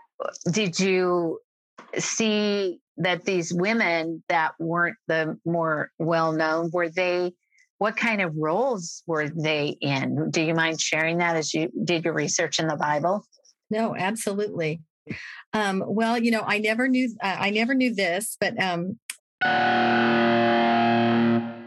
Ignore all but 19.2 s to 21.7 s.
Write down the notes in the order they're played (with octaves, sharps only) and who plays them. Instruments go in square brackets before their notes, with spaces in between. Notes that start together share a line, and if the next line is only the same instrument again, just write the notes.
[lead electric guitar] A#2 F#5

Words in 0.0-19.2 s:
did you see that these women that weren't the more well known, were they, what kind of roles were they in? Do you mind sharing that as you did your research in the Bible? No, absolutely. Um, well, you know, I never knew uh, I never knew this, but um,